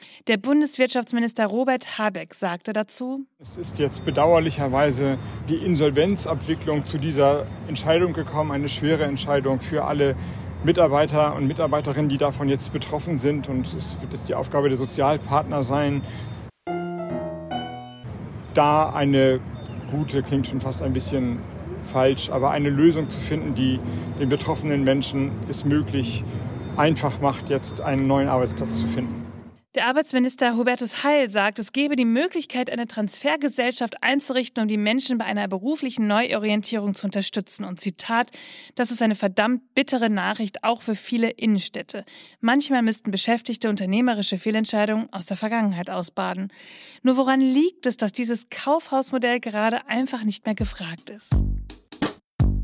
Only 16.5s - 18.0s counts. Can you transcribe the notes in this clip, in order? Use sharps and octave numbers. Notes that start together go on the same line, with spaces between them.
F3 F5
E5
E2 D#5
B2 F#5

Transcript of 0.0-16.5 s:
Der Bundeswirtschaftsminister Robert Habeck sagte dazu, Es ist jetzt bedauerlicherweise die Insolvenzabwicklung zu dieser Entscheidung gekommen, eine schwere Entscheidung für alle Mitarbeiter und Mitarbeiterinnen, die davon jetzt betroffen sind. Und es wird es die Aufgabe der Sozialpartner sein,